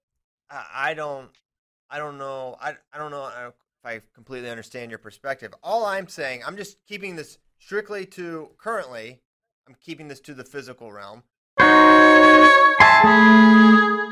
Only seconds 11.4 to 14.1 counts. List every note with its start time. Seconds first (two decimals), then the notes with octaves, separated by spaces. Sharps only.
11.60 D#4 F#4 C5 C#5
12.80 E5 G#5 A5 C6
13.04 A3 G#4 B5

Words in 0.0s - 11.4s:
I don't I don't know. I I don't know uh, if I completely understand your perspective. All I'm saying, I'm just keeping this strictly to currently. I'm keeping this to the physical realm.